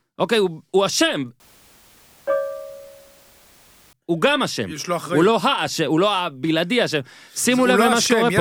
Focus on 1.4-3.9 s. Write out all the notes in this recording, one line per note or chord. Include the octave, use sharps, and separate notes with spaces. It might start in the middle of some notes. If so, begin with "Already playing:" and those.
C#5 D#5 D6